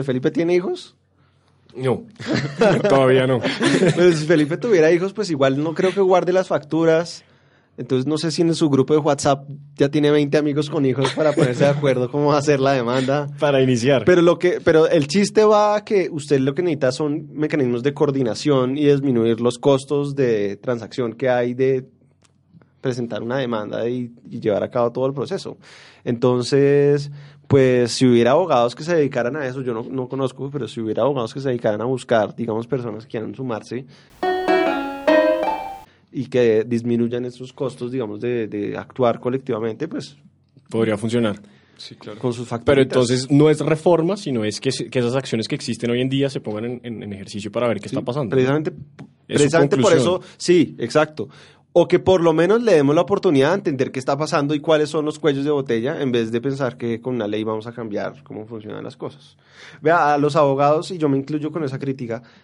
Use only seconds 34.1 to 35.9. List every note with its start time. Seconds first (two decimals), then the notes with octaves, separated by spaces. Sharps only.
34.23 F#4
34.48 E4 F#4
34.66 C#4
35.07 D#4 E4 C5 D#5
35.43 G5 A5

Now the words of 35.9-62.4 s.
y que disminuyan esos costos, digamos, de, de actuar colectivamente, pues Podría funcionar. Sí, claro. con sus factores. Pero entonces no es reforma, sino es que, que esas acciones que existen hoy en día se pongan en, en- en ejercicio para ver qué está pasando. Precisamente, Es precisamente por eso, sí, exacto. O que por lo menos le demos la oportunidad de entender qué está pasando y cuáles son los cuellos de botella, en vez de pensar que con una ley vamos a cambiar cómo funcionan las cosas. Vea, a los abogados, y yo me incluyo con esa crítica,